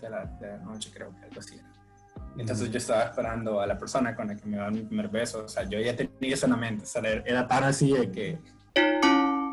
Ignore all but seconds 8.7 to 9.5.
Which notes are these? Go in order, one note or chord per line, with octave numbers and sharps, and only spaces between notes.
D#4 F4 C#5
C#4 E4 A5 D6 C#7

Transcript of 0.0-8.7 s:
de la, noche, creo que algo así Entonces yo estaba esperando a la persona con la que me daba mi primer beso. O sea, yo ya tenía eso en la mente. O sea, era tan así de que